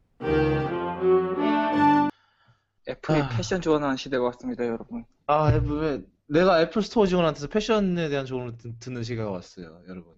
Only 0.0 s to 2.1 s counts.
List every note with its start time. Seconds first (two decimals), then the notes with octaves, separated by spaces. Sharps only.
0.22 C#2 D#3 G4
0.65 F2 F3
0.98 F#3
1.36 A3 D4
1.71 G1 D4 A5